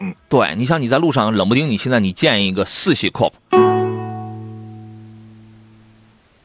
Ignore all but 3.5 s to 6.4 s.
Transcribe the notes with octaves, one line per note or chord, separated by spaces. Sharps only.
A2 F#4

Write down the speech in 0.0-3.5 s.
嗯，对你像你在路上冷不丁，你现在你见一个四系 Coupe，